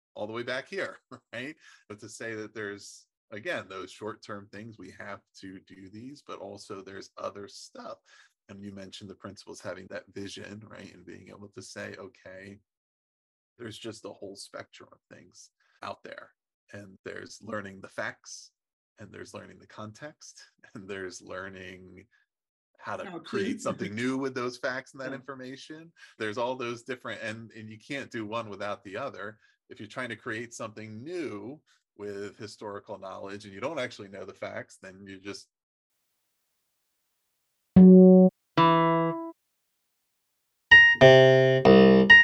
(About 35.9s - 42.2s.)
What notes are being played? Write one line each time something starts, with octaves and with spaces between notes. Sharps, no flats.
F#3
E3
A#5
C3
C2
A#5